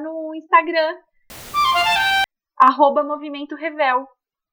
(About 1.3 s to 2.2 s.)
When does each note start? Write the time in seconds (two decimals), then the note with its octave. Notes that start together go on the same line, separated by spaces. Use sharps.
1.54 D6
1.64 C6
1.74 F5
1.85 A5
1.96 G5